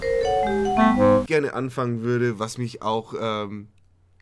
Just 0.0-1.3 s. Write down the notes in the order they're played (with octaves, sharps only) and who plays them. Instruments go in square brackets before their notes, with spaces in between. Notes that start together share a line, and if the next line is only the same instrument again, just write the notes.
[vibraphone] A#4 C5
A4 C#5 F#5
G#3 G4
F#5
[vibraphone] G3 B3 [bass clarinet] A3
[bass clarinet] G#2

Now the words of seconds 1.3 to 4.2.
gerne anfangen würde, was mich auch ähm,